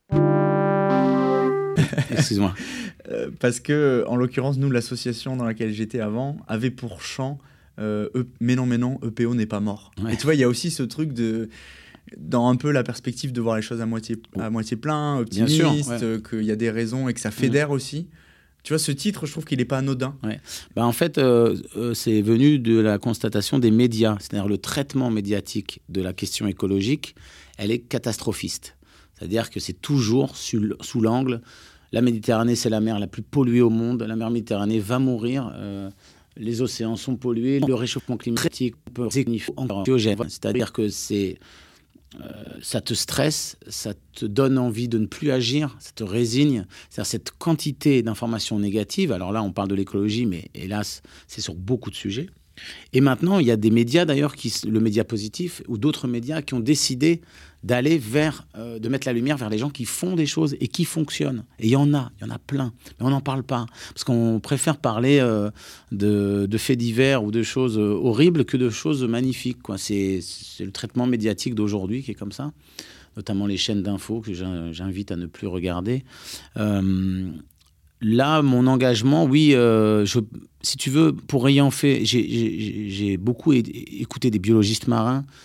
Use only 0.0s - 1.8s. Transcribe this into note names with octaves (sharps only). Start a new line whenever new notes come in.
D3 G3 D#4 F4
C4 G4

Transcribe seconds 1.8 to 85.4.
Excuse-moi. Euh, parce que, en l'occurrence, nous, l'association dans laquelle j'étais avant avait pour chant euh, e, Mais non, mais non, EPO n'est pas mort. Et tu vois, il y a aussi ce truc de dans un peu la perspective de voir les choses à moitié, à moitié plein, optimiste, qu'il y a des raisons et que ça fédère aussi. Tu vois, ce titre, je trouve qu'il n'est pas anodin. Ouais. Bah, en fait, euh, euh, c'est venu de la constatation des médias, c'est-à-dire le traitement médiatique de la question écologique, elle est catastrophiste. C'est-à-dire que c'est toujours sous l'angle, la Méditerranée, c'est la mer la plus polluée au monde, la mer Méditerranée va mourir. Euh, les océans sont pollués, le réchauffement climatique peut C'est-à-dire que c'est ça te stresse, ça te donne envie de ne plus agir, ça te résigne. C'est-à-dire cette quantité d'informations négatives. Alors là, on parle de l'écologie, mais hélas, c'est sur beaucoup de sujets. Et maintenant, il y a des médias d'ailleurs, le média positif ou d'autres médias qui ont décidé d'aller vers, euh, de mettre la lumière vers les gens qui font des choses et qui fonctionnent. Et il y en a, il y en a plein, mais on n'en parle pas. Parce qu'on préfère parler euh, de, faits divers ou de choses euh, horribles que de choses magnifiques. C'est le traitement médiatique d'aujourd'hui qui est comme ça, notamment les chaînes d'infos que j'invite à ne plus regarder. là, mon engagement, oui, si tu veux, pour ayant fait, j'ai beaucoup écouté des biologistes marins,